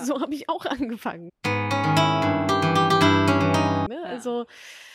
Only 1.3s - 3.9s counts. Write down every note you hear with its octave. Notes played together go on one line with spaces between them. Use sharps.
G#2 B3
C#4
D#3
E4
G2
G4
E3
G4
G4
G2 E4
C#4
E3
D#4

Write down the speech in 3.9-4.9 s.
Ne? Ja. Also